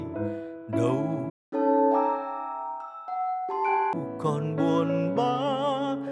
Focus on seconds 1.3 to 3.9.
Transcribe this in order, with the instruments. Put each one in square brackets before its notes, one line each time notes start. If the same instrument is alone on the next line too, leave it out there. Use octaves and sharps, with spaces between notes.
[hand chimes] C#4 D#4 A4 C#5 A5
E5 G5 G#5 A#5 D6 E6
E6
F#5
G4 A5 C6
G4 G5 G#5 F#6 D7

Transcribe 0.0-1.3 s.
Đâu